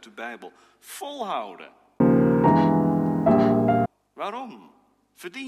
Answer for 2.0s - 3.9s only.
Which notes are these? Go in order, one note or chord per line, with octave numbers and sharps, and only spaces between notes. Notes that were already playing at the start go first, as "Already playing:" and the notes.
Already playing: D#2 C#3 F3 A#3
G2 E3 G#3 B3 A#5
A#1 A#2 G3 E5
F5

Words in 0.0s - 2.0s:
de Bijbel. Volhouden.